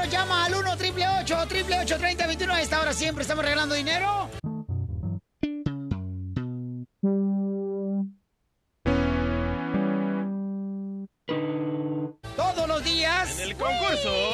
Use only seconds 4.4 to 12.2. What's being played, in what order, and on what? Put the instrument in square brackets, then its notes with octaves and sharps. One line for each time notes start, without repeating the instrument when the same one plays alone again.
[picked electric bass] D#3 A3
F#2 B2
D#1 G2
G2 E3 F#3
[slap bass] D4
C#3
F#2
B2
[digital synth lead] G3
[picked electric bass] E1 [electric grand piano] E3 B3 C#4
[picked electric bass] G3
[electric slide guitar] D3 D#4 B4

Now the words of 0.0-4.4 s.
Llama al 1 888 3021 A esta hora siempre estamos regalando dinero.